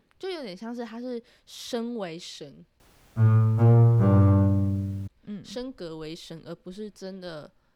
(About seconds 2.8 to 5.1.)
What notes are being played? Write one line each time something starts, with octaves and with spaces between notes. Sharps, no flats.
A2
A#2
G2